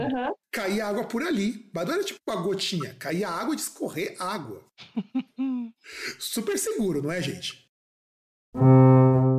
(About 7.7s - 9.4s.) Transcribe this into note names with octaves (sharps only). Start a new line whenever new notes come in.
C3